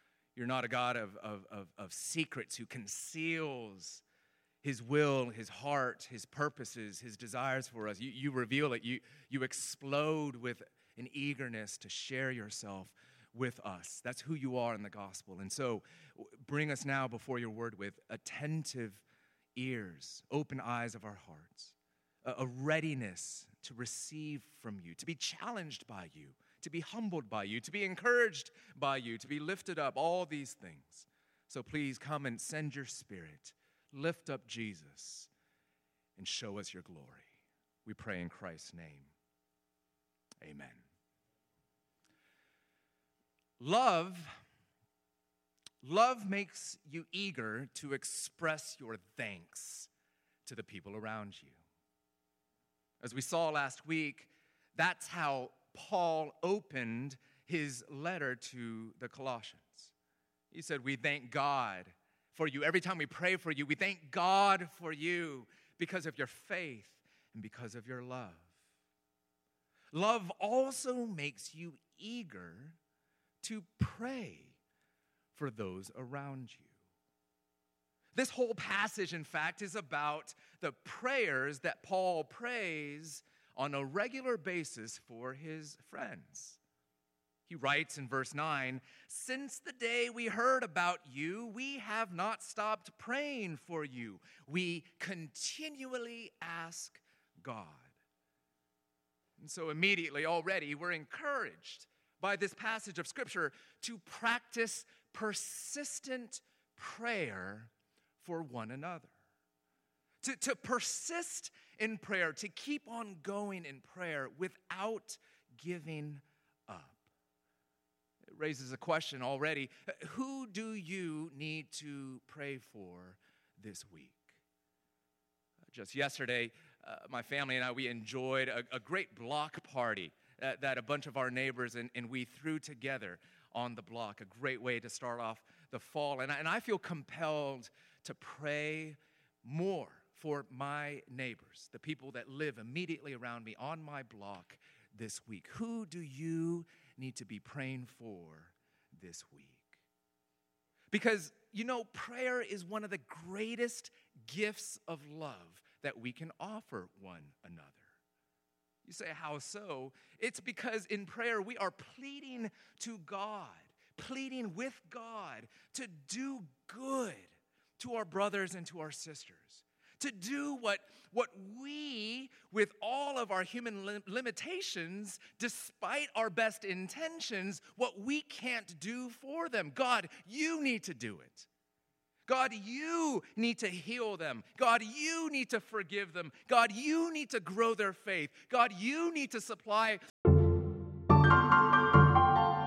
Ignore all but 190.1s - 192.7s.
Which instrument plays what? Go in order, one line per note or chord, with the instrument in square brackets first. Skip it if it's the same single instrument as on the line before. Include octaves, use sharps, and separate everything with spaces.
[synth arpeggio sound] F2 D3 G3 F4 A4
[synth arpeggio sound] F2 D3 G3 F4 A4 [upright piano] A5 D6
[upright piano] G6
C6 F6
C6 F6
D6 G6
[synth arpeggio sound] F2 D3 G3 F4 [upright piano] C6 F6
[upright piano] G5 C6
F5 A5